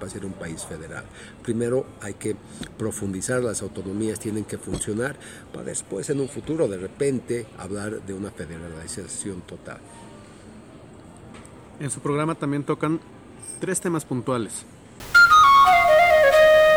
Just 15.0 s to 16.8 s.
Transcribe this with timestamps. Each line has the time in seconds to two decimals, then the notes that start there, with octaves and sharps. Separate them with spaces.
15.15 F6
15.30 D#6
15.44 C#6
15.66 F#5
15.73 F5
15.88 D#5
15.99 F5
16.10 D#5
16.23 C#5
16.32 D#5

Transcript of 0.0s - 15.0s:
para ser un país federal. Primero hay que profundizar, las autonomías tienen que funcionar, para después en un futuro de repente hablar de una federalización total. En su programa también tocan tres temas puntuales